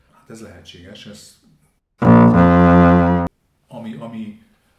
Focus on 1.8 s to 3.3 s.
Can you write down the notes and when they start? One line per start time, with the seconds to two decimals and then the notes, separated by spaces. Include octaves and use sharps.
2.01 A#1
2.35 F2